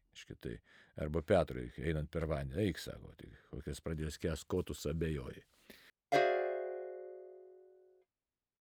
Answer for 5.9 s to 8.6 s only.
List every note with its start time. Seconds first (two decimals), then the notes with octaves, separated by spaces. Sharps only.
6.12 F#4 G#4 C5 D5 E5 F5